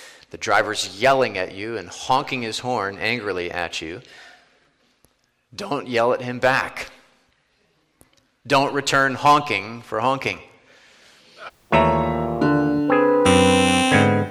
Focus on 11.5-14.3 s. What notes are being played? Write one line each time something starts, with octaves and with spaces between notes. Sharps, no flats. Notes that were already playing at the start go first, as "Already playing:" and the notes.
D#2 A#2 E3 A3 C#5 E5 A#5
D3
C4 G#4 B4
F#2 C4
G#2 D3 B3 G#6